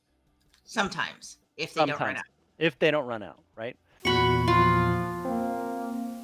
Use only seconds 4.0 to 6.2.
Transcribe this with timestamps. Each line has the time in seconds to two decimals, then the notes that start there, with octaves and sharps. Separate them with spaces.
4.05 E2 A#2 F#4 B5 C#6 F#6
4.48 F3 F4
5.25 A#3 C4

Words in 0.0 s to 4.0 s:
Sometimes, if they don't run out. if they don't run out right